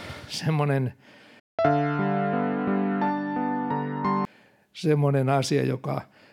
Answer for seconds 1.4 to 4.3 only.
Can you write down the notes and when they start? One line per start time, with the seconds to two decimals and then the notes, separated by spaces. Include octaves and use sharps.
1.59 E5
1.65 D3 F5
1.99 G3
2.33 B3
2.67 G3
3.01 D4 A5
3.36 B3
3.70 D3 A#5
4.05 G3 C6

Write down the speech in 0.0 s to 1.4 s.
semmoinen,